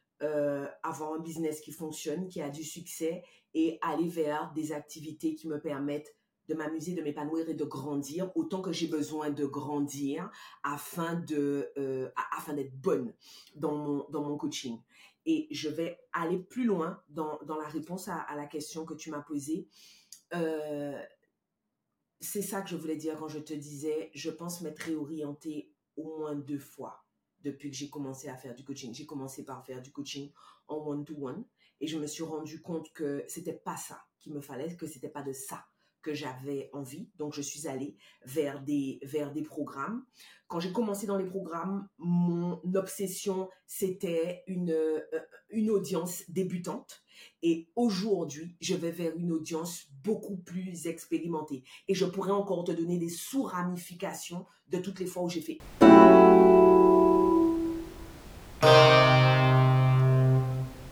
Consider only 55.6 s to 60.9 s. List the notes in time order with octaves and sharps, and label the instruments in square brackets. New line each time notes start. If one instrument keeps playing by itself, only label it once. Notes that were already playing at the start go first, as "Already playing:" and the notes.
[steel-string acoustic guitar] F#3 A3 C#4 E4 F#4 G4
[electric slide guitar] C3 C5 [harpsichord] D#3